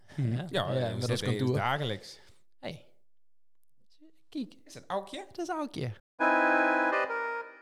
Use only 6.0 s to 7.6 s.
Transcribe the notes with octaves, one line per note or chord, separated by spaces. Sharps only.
C4 D#4 E4 B4 G#5
G4 B4 C5 D5 D#5
A#4